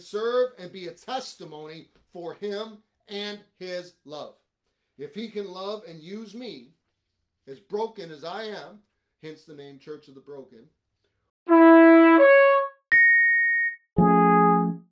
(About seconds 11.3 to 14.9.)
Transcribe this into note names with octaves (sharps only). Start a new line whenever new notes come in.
E4
C#5
A#6 C#7
F3 A3 C#4 G#4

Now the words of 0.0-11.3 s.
serve and be a testimony for him and his love. If he can love and use me, as broken as I am, hence the name Church of the Broken,